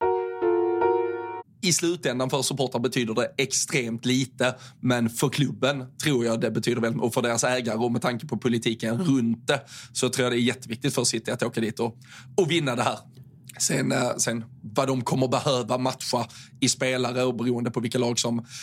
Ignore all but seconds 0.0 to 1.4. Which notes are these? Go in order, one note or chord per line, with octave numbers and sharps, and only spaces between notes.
F#4 A#4
F4 A4
F#4 A#4